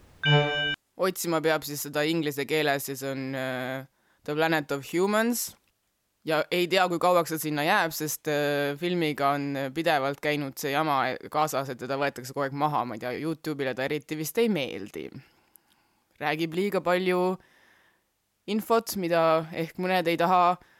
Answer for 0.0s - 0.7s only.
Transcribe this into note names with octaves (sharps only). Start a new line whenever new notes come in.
D3 G6 D7 F#7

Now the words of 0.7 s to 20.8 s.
otsima peab siis seda inglise keeles ja see on uh, The Planet of Humans ja ei tea, kui kauaks ta sinna jääb, sest äh, filmiga on pidevalt käinud see jama kaasas, et teda võetakse kogu aeg maha, ma ei tea, Youtube'ile ta eriti vist ei meeldi. räägib liiga palju infot, mida ehk mõned ei taha,